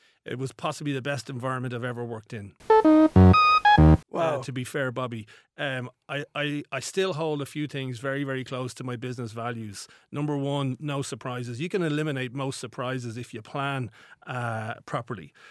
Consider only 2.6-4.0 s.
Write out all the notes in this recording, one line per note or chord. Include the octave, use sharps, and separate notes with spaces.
A4
D#4
F#2
D#6
G#5
D#2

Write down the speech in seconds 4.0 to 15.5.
Wow. Uh, to be fair, Bobby, um, I, I, I still hold a few things very, very close to my business values. Number one, no surprises. You can eliminate most surprises if you plan uh, properly.